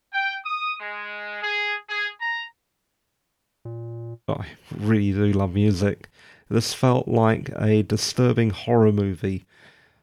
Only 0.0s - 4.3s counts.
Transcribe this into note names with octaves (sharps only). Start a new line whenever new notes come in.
G5
D#6
G#3
G#4
G#4
A#5
A#2